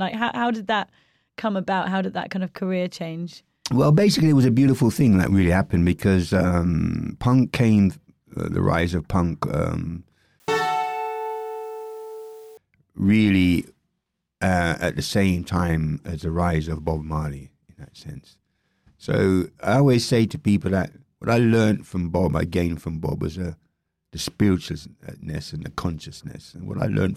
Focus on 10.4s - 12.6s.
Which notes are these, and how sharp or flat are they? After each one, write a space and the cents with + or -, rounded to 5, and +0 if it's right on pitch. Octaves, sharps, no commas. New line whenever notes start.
F#4 +0 A4 +0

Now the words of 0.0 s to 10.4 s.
like. How, how did that come about? How did that kind of career change? Well, basically, it was a beautiful thing that really happened because um, punk came, uh, the rise of punk, um,